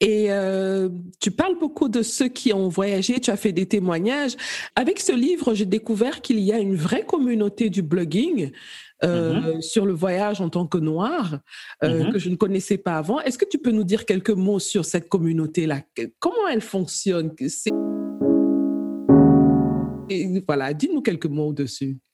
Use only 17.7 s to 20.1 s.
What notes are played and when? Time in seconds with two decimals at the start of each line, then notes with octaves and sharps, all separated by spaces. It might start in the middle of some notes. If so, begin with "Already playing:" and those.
Already playing: G#3 C#4 E4
18.21 G#3 C#4 E4
19.09 D#2 C#3 G#3 C#4 F#4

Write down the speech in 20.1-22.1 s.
Voilà, dis-nous quelques mots dessus.